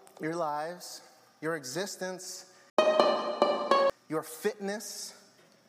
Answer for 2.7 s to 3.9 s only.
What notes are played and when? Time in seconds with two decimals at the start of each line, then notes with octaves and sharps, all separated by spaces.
2.78 D#5
3.00 D5
3.42 D5
3.71 C#5